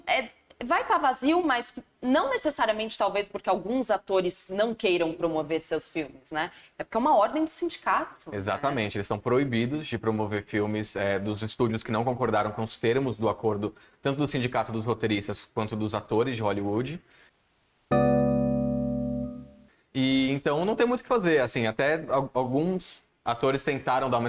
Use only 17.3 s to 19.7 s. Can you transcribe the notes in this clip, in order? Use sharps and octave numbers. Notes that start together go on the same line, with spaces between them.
C#2 B3 D5 D#6